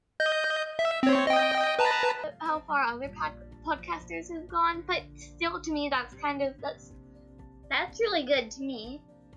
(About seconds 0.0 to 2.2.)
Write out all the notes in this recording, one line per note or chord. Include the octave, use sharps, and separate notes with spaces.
D#5 G6
E5
C4 C#5
D#5 G5
B4 A5 A#5